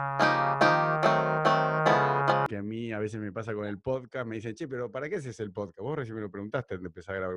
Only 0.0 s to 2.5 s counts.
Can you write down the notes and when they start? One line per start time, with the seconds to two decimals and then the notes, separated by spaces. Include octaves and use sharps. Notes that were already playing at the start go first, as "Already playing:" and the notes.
Already playing: C#3
0.19 F3 A#3 D#4 G4
0.61 D#3 F3 A#3 D#4 G4
1.03 F#3 A3 C4
1.45 F#3 A3 C4
1.86 C#3 F3 G#3 B3 E4 A4
2.28 F3 G#3 B3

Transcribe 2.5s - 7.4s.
Que a mí a veces me pasa con el podcast, me dicen, che, pero ¿para qué haces el podcast? Vos recién me lo preguntaste antes de empezar a grabar.